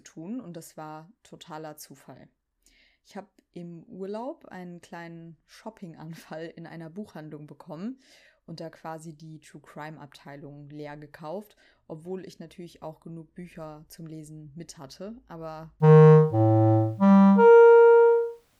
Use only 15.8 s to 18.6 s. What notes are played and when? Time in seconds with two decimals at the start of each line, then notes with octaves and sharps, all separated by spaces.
15.82 D#3
16.32 A2
17.00 G3
17.38 A#4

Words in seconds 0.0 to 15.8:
tun und das war totaler Zufall. Ich habe im Urlaub einen kleinen Shoppinganfall in einer Buchhandlung bekommen und da quasi die True Crime Abteilung leer gekauft, obwohl ich natürlich auch genug Bücher zum Lesen mit hatte, aber